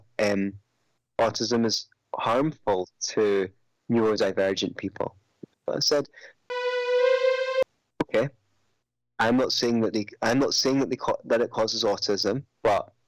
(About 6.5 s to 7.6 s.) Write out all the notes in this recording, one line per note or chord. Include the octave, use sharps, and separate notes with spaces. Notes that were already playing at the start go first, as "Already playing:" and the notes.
Already playing: B4
C5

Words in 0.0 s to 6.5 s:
um, autism is harmful to neurodivergent people. But I said,